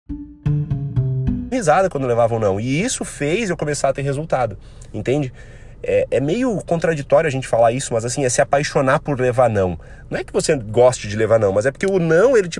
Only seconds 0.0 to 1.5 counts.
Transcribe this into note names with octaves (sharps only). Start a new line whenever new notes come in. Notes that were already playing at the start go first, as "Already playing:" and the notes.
D4
D3
C#3
C3
B3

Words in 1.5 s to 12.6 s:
risada quando levava um não. E isso fez eu começar a ter resultado, entende? É, é, meio contraditório a gente falar isso, mas assim, é se apaixonar por levar não. Não é que você goste de levar não, mas é porque o não ele te